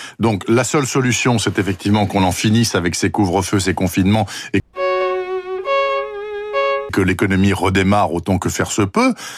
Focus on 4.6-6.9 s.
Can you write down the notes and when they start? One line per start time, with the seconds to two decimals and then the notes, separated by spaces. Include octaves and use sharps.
4.78 F#4 C#5
5.66 G#4 C#5
6.54 C#5